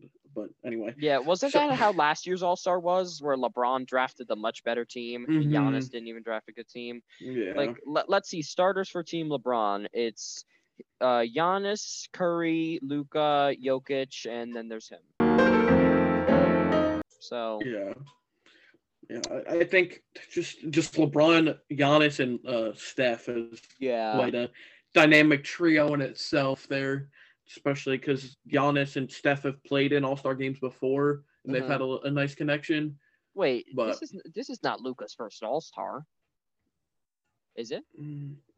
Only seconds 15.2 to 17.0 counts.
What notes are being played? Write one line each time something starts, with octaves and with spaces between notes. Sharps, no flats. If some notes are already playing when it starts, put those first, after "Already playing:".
Already playing: D#2 D#3 F#3 A#3
C5
A#4
A4
A#4
F2 D#3 A3 C4
F2 D#3 A3 C4 C#4
C4
D#4